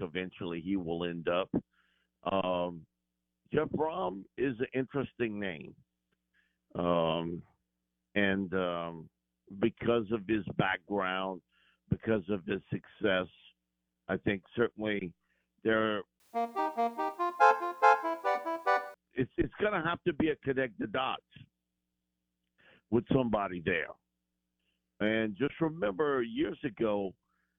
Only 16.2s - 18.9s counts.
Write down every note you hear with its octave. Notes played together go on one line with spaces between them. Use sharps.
A#3
D#4 G4
A#3
D#4 G4
F4
A4 C5 F5 G#5
F4
A4 C5 F5 G#5
E4
G4 B4 D5 F#5
E4
G4 B4 D5 F#5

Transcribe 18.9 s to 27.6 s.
it's it's going to have to be a connect the dots with somebody there. And just remember, years ago,